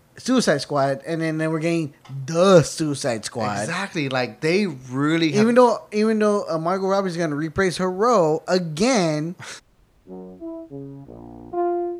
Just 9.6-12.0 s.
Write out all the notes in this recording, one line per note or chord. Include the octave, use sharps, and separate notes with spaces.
F#2
E4
C#3
A#1
F4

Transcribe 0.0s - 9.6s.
Suicide Squad, and then then we're getting the Suicide Squad. Exactly. Like they really have. Even though even though uh, Margot Robbie's gonna reprise her role again